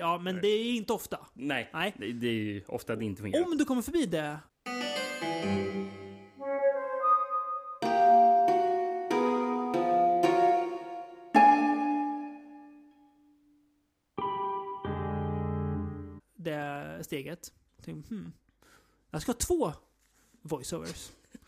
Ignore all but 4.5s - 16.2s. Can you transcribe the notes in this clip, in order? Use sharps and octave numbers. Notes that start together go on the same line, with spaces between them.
B3
D4
C5
E3
G2
C#4
C#5
C5
D#6
A#3 G4
F#4
B3 G#4 A#4
F3
F4 F#4 A#4 C#5
D4 G#5
G4 B5
F2 D3 G#3 G4